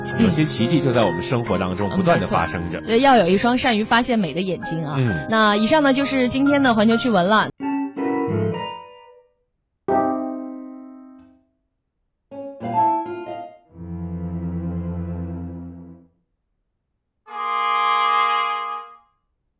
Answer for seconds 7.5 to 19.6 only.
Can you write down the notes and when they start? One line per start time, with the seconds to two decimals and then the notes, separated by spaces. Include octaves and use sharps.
7.60 C#4 G4 A5
7.96 C#4 E4 F#4 A#4 B4
8.27 G#2 D#3 F3 G#3 A3
8.52 B4 D5 A#5
9.88 C4 D#4 G4 E5
12.31 C#4
12.60 A#2 G3 B4 F5
12.73 E4 A5
13.06 F4
13.26 D#5 F5
13.69 F2 E3
17.29 A#3 G#4 C6 D6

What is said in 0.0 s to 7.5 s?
有些奇迹就在我们生活当中不断的发生着。对，要有一双善于发现美的眼睛啊。嗯那以上呢就是今天的环球趣闻了。